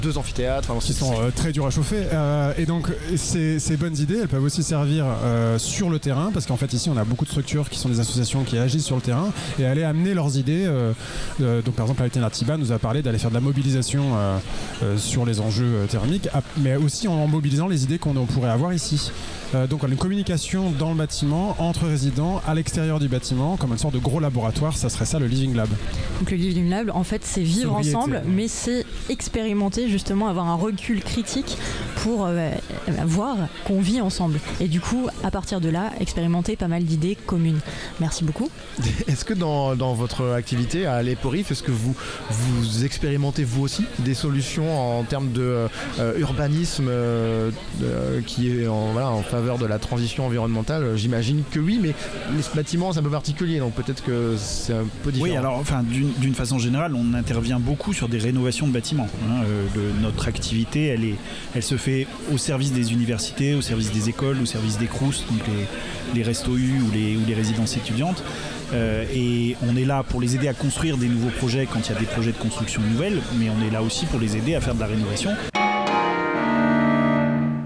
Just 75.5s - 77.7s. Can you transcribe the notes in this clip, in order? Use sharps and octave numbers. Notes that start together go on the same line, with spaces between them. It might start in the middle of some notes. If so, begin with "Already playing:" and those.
G#3 F4 F#4 G#4 D5
F3 C#4 D#4 F4 G4 G#4 A#4
D3 A#3 D4 D#4 E5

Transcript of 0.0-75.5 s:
deux amphithéâtres. enfin, qui sont euh, très durs à chauffer. Euh, et donc, ces, ces bonnes idées, elles peuvent aussi servir euh, sur le terrain, parce qu'en fait, ici, on a beaucoup de structures qui sont des associations qui agissent sur le terrain et aller amener leurs idées. donc, par exemple, Tiba nous a parlé d'aller faire de la mobilisation sur les enjeux thermiques, mais aussi en mobilisant les idées qu'on on pourrait avoir ici. Donc, une communication dans le bâtiment, entre résidents, à l'extérieur du bâtiment, comme une sorte de gros laboratoire, ça serait ça le Living Lab. Donc le Living Lab, en fait, c'est vivre Sobriété. ensemble, mais c'est expérimenter justement, avoir un recul critique pour euh, euh, voir qu'on vit ensemble. Et du coup, à partir de là, expérimenter pas mal d'idées communes. Merci beaucoup. Est-ce que dans, dans votre activité à l'EPORIF, est-ce que vous, vous expérimentez vous aussi des solutions en termes de euh, urbanisme euh, qui est en, voilà, en faveur de la transition environnementale? J'imagine que oui, mais, mais ce bâtiment c'est un peu particulier, donc peut-être que c'est un peu différent. Oui, alors enfin d'une façon générale, on intervient beaucoup sur des rénovations de bâtiments. hein. Euh, le- notre activité, elle, est, elle se fait au service des universités, au service des écoles, au service des CRUS, donc les, les restos U ou les, ou les résidences étudiantes. Euh, et on est là pour les aider à construire des nouveaux projets quand il y a des projets de construction nouvelle, mais on est là aussi pour les aider à faire de la rénovation.